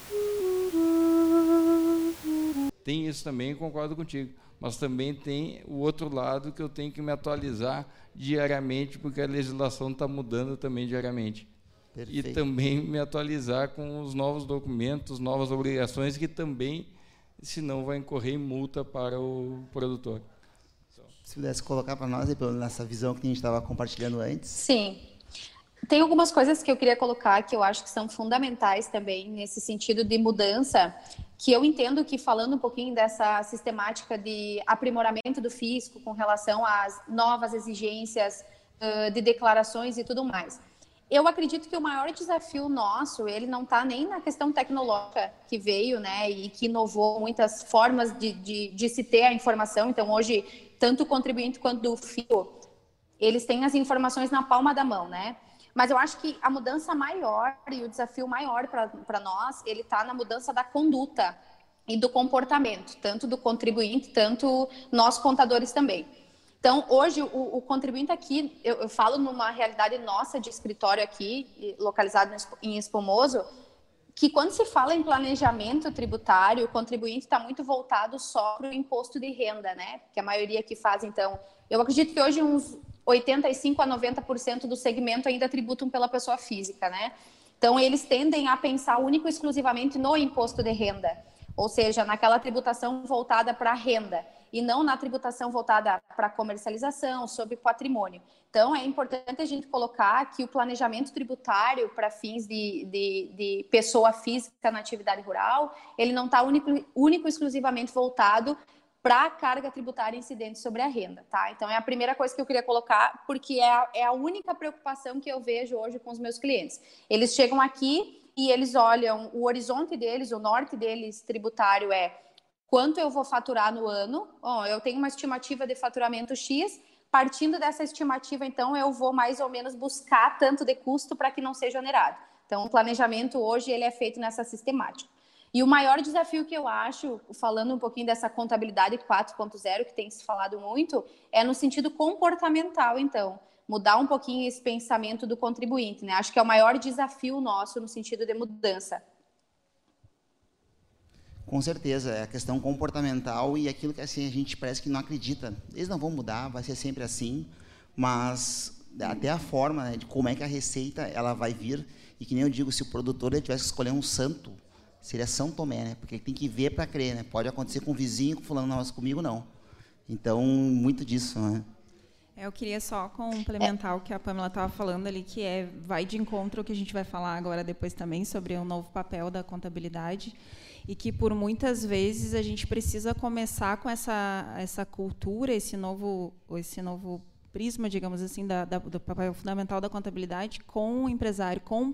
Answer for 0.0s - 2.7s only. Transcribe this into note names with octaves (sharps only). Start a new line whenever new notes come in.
G#4
F#4
E4
D#4
C#4